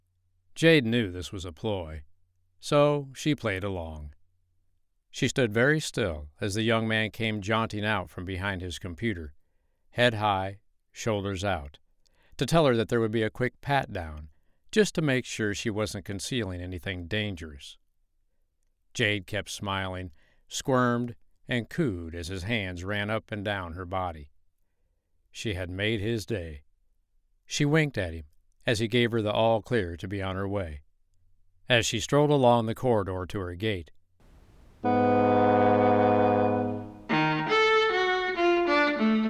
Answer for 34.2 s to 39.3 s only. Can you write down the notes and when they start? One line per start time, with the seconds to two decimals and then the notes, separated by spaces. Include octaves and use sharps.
34.85 G#2 B3
37.09 D#3
37.48 A4
37.91 F#4
38.36 F4
38.67 D4
38.98 A3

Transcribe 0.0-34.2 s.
Jade knew this was a ploy, so she played along. She stood very still as the young man came jaunting out from behind his computer, head high, shoulders out, to tell her that there would be a quick pat down, just to make sure she wasn't concealing anything dangerous. Jade kept smiling, squirmed, and cooed as his hands ran up and down her body. She had made his day. She winked at him as he gave her the all clear to be on her way. As she strolled along the corridor to her gate,